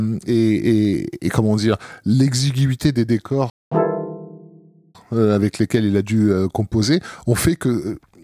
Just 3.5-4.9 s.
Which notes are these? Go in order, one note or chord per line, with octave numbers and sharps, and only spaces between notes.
D#3 E3 G3 E4 F4 A4